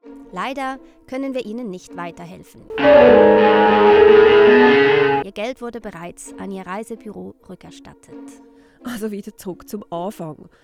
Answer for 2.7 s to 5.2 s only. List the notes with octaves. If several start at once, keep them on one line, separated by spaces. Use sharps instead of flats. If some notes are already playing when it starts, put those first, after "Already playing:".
Already playing: A4
C#3 D5
B2 C#5
B4
G#2 A4
G#2
G#2 G#4
A2 G#4
A4
A2
G#4
A2 A4
B2
C#3
D3
C#3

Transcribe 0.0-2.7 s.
Leider können wir Ihnen nicht weiterhelfen.